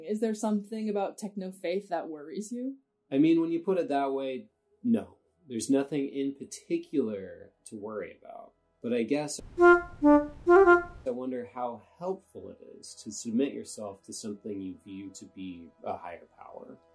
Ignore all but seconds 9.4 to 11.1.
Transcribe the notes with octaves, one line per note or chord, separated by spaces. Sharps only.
F4
D4
F4
G4
F4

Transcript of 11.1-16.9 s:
I wonder how helpful it is to submit yourself to something you view to be a higher power.